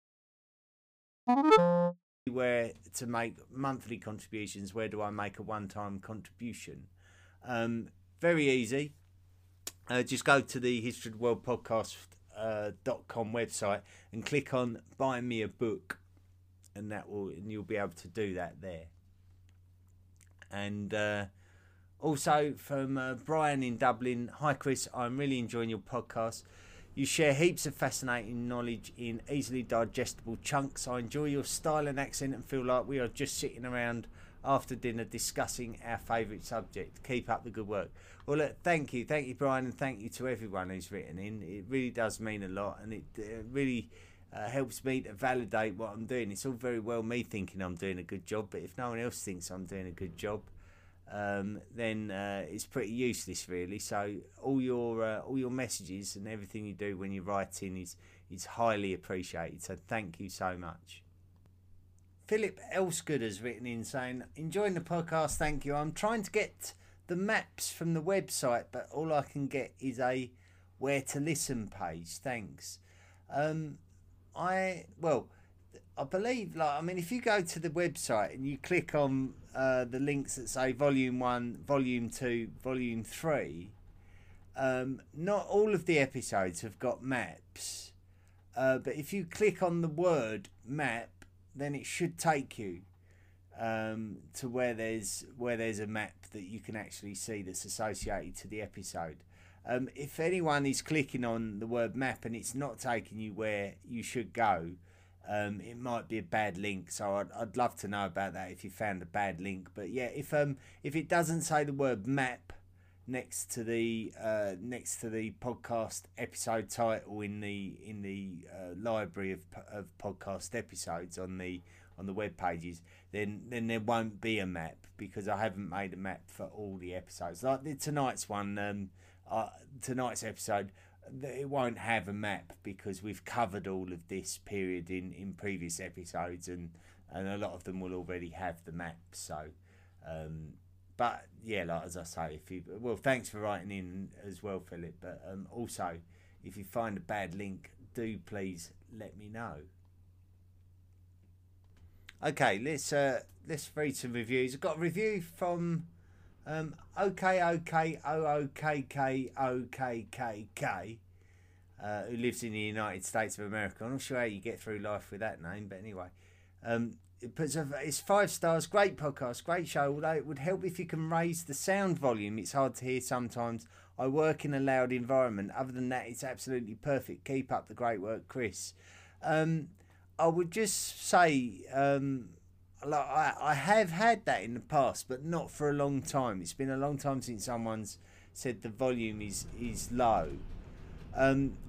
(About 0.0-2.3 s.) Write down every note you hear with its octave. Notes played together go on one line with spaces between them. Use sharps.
B3
C#4
D#4
A4
F3